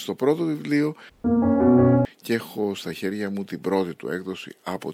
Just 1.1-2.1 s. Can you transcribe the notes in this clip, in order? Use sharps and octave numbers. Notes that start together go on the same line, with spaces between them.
A#3
C#4
B2
C#4